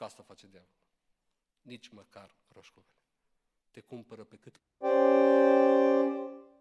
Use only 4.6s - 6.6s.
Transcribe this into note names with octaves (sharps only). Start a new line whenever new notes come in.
C#4 G4 C5 D5 G5